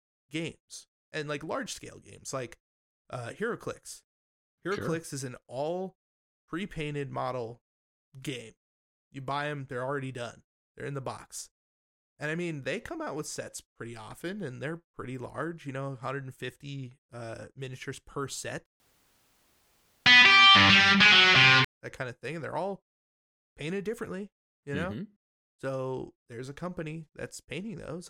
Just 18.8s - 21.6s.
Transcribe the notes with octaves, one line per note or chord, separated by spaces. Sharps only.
B3
G4
G2
G3
G#3
F#3
C3